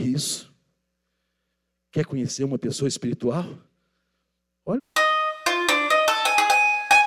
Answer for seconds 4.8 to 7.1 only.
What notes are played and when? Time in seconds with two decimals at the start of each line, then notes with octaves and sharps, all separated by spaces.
4.96 D#5
5.46 F4
5.69 D4
5.90 D#5
6.08 A4
6.25 G#5
6.38 G#4
6.50 G#5
6.91 G#5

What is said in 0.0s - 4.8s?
isso. Quer conhecer uma pessoa espiritual? Olhe